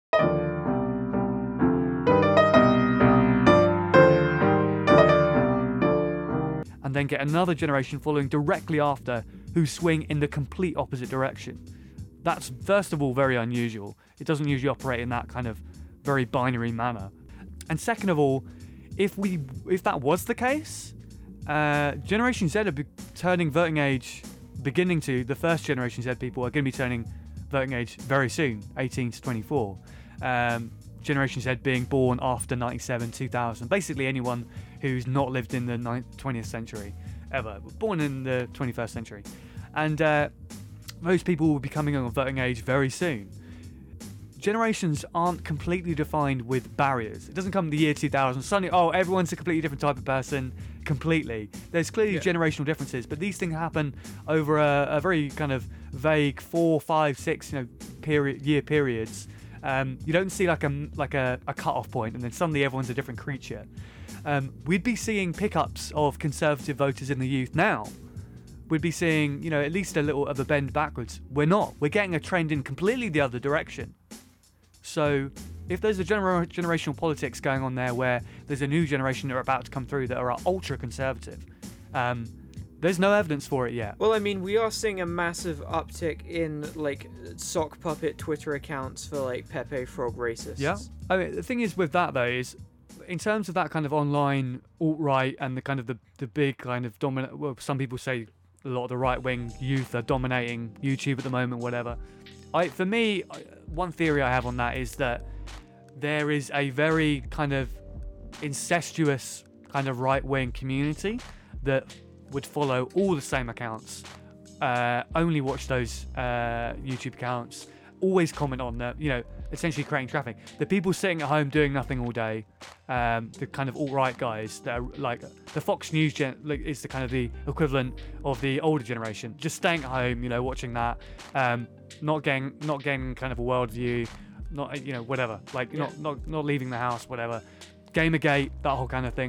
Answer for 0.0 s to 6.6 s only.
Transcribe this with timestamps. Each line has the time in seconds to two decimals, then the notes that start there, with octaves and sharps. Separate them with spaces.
0.13 D#5
0.19 D#2 D3 F3 D5
0.65 C2 B2 G3
1.13 C2 B2 G3
1.59 D2 C3 F3
2.06 G2 D#3 G3 B4
2.22 D5
2.37 D#5
2.53 C2 B2 G3 D#5
3.00 C2 B2 G3
3.46 G2 F3 D5
3.94 D#2 D3 F3 C5
4.40 G#2 D#3 G3
4.87 D#2 D3 F3 D5
4.98 D#5
5.09 D5
5.34 C2 B2 G3
5.82 D2 D3 F3 D5
6.28 C2 C3 D#3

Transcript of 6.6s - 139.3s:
and then get another generation following directly after who swing in the complete opposite direction. That's first of all very unusual. It doesn't usually operate in that kind of very binary manner. And second of all, if we if that was the case, uh, Generation Z are be- turning voting age, beginning to the first Generation Z people are going to be turning voting age very soon, 18 to 24. Um, Generation Z being born after 97, 2000. Basically, anyone who's not lived in the 20th century ever, born in the 21st century. And uh, most people will be coming on voting age very soon. Generations aren't completely defined with barriers. It doesn't come the year 2000. Suddenly, oh, everyone's a completely different type of person. Completely. There's clearly Yeah. generational differences, but these things happen over a, a very kind of vague four, five, six, you know, period year periods. Um, you don't see like a like a, a cut-off point, and then suddenly everyone's a different creature. Um, we'd be seeing pickups of conservative voters in the youth now we'd be seeing, you know, at least a little of a bend backwards. We're not. We're getting a trend in completely the other direction. So, if there's a gener- generational politics going on there where there's a new generation that are about to come through that are ultra conservative, um, there's no evidence for it yet. Well, I mean, we are seeing a massive uptick in like sock puppet Twitter accounts for like Pepe Frog racists. Yeah. I mean, the thing is with that though is, in terms of that kind of online alt right and the kind of the the big kind of dominant. Well, some people say a lot of the right wing youth are dominating YouTube at the moment. Whatever. I for me, one theory I have on that is that there is a very kind of incestuous kind of right wing community that would follow all the same accounts, uh, only watch those uh, YouTube accounts, always comment on them, you know, essentially creating traffic. The people sitting at home doing nothing all day, um, the kind of alt right guys that are like the Fox News gen like, is the kind of the equivalent of the older generation, just staying at home, you know, watching that, um, not getting not getting kind of a worldview, not you know whatever, like not not not leaving the house, whatever. Gamergate, that whole kind of thing.